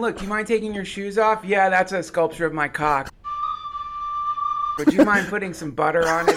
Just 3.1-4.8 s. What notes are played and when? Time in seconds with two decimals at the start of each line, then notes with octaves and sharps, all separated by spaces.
3.25 D6
3.43 D#6
3.48 D6
3.71 D6